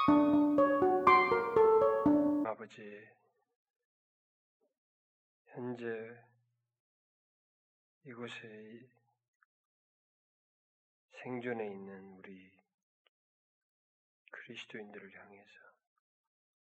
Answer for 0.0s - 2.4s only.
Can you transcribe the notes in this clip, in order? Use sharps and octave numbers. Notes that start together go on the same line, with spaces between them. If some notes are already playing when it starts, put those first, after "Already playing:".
Already playing: C#6 D#6
D4
D4
C#5
F#4
F#4 C6 D6
A#4
A4
C#5
D4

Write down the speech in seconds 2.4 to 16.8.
아버지, 현재 이곳에 생존해 있는 우리 그리스도인들을 향해서